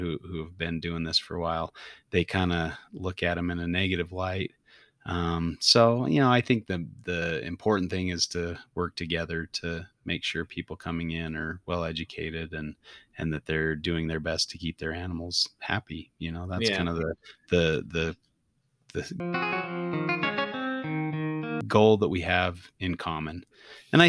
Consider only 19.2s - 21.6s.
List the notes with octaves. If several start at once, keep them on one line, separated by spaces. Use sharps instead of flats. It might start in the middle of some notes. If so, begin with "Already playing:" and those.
Already playing: F3
C4 F#4
G#4
F#3 F#4
F3
D#3
F4
G#3 C#4 C#5
C#4 C#5
C4
D#3
D#3
A#3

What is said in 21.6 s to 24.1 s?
goal that we have in common. And I